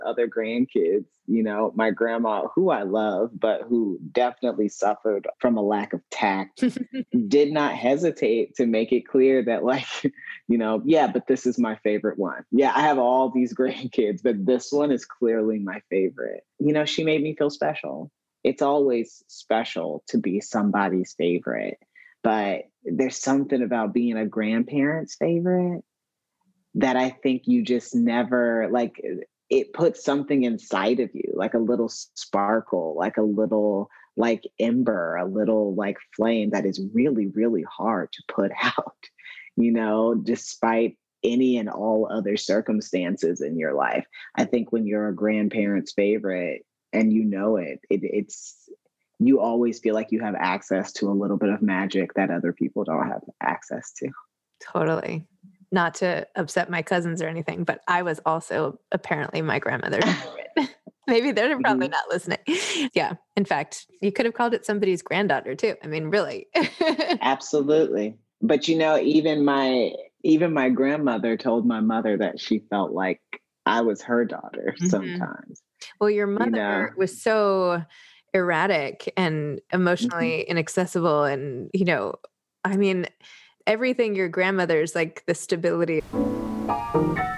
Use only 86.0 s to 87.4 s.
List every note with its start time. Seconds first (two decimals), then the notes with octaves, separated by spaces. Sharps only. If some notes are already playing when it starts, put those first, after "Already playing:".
86.13 A2 B3 C#4 D4
86.68 F5 G#5 A#5 D6
86.94 F1 D#3 F3 A#4 D6
87.16 F#5 E6 A6 A#6 C#7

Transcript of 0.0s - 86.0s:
other grandkids you know my grandma who i love but who definitely suffered from a lack of tact did not hesitate to make it clear that like you know yeah but this is my favorite one. Yeah i have all these grandkids but this one is clearly my favorite. You know she made me feel special. It's always special to be somebody's favorite but there's something about being a grandparent's favorite that I think you just never like it puts something inside of you, like a little sparkle, like a little like ember, a little like flame that is really, really hard to put out, you know, despite any and all other circumstances in your life. I think when you're a grandparent's favorite and you know it, it it's you always feel like you have access to a little bit of magic that other people don't have access to. Totally. Not to upset my cousins or anything, but I was also apparently my grandmother's Maybe they're probably mm-hmm. not listening. Yeah. In fact, you could have called it somebody's granddaughter too. I mean, really. Absolutely. But you know, even my even my grandmother told my mother that she felt like I was her daughter mm-hmm. sometimes. Well, your mother you know? was so erratic and emotionally mm-hmm. inaccessible and you know i mean everything your grandmother's like the stability